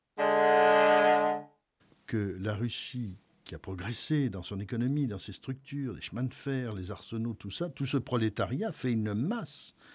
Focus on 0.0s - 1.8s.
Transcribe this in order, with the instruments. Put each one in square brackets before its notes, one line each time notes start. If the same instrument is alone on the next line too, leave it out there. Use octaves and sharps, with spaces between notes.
[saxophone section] D3 G#3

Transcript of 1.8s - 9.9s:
que la Russie qui a progressé dans son économie, dans ses structures, les chemins de fer, les arsenaux, tout ça, tout ce prolétariat fait une masse